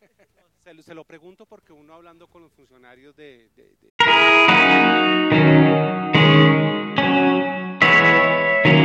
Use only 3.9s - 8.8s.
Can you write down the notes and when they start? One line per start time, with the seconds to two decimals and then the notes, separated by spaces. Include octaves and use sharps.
4.00 A#4
4.07 E4 G#4
4.48 F#3 A#3 C#4 D#4 F#4
5.32 D#3 F#3 C#4
6.15 D#3 G#3 C#4
6.98 F#3 C#4
7.82 E3 G#3 B3 C#5 E5
8.65 D#3 F#3 A#3 C#4